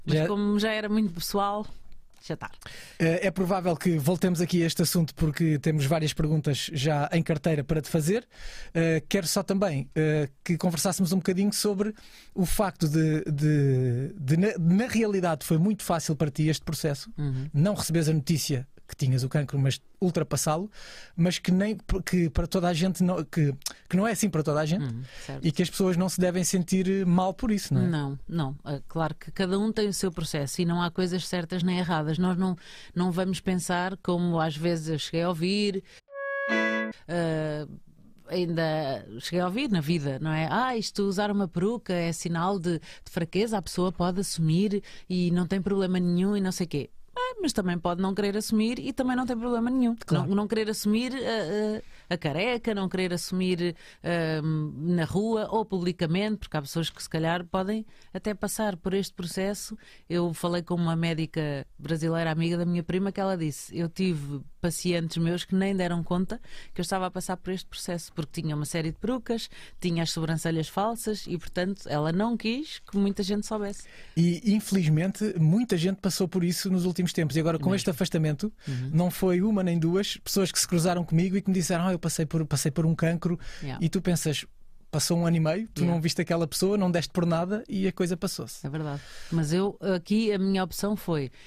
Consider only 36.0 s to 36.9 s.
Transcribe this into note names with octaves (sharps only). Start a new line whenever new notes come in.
C#5
A3 E4 B4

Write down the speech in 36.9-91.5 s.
Uh, ainda cheguei a ouvir na vida, não é? Ah, isto usar uma peruca é sinal de, de fraqueza, a pessoa pode assumir e não tem problema nenhum e não sei o quê. É, mas também pode não querer assumir e também não tem problema nenhum. Claro. Não, não, querer assumir a, uh, a, uh, a, careca, não querer assumir na rua ou publicamente, porque há pessoas que se calhar podem até passar por este processo. Eu falei com uma médica brasileira amiga da minha prima que ela disse: Eu tive pacientes meus que nem deram conta que eu estava a passar por este processo, porque tinha uma série de perucas, tinha as sobrancelhas falsas e, portanto, ela não quis que muita gente soubesse. E, infelizmente, muita gente passou por isso nos últimos tempos. E agora, com Mesmo. este afastamento, uhum. não foi uma nem duas pessoas que se cruzaram comigo e que me disseram: Ah, eu passei por, passei por um cancro. Yeah. E tu pensas, passou um ano e meio, tu yeah. não viste aquela pessoa, não deste por nada e a coisa passou-se. É verdade. Mas eu, aqui, a minha opção foi